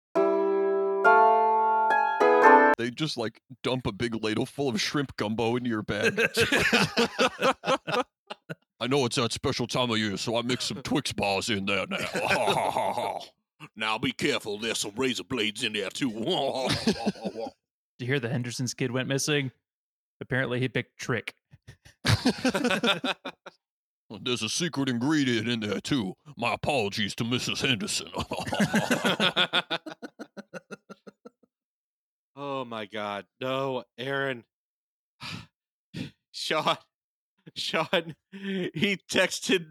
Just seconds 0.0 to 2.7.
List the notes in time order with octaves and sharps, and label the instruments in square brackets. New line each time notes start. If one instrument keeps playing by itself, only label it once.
[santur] G3 E4
A3 F5
G#5
B3 E4 G#4 B5
C4 D4 A4 C5